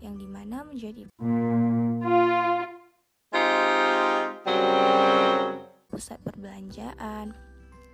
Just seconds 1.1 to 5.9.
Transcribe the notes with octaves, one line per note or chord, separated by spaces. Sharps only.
A#2
F4
G#3 C4 D#4 F4 G4
F#2 C#3 F#3 G3 C4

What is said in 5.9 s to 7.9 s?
pusat perbelanjaan.